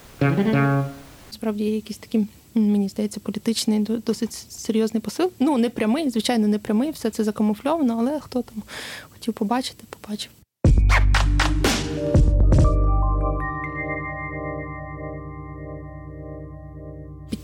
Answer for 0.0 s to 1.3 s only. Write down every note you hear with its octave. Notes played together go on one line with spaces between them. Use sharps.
C#3
E3
G3
A3
C#3